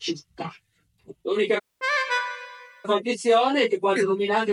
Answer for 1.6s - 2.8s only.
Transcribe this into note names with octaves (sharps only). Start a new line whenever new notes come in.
C5
D5
C5
B4